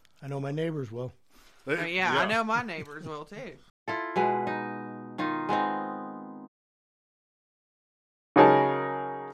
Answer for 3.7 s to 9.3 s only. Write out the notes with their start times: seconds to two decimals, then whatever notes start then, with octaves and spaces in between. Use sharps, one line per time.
3.88 E4 F4 A4
4.16 B2 G#3 B4
4.47 D#4
5.18 D#3 D#4 F4
5.49 G#3 B3 C4 D#4
8.36 C#3 F#3 D#4 G#4 A#4 A5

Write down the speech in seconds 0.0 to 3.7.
I know my neighbors will. They- Oh, yeah, I know my neighbors will too.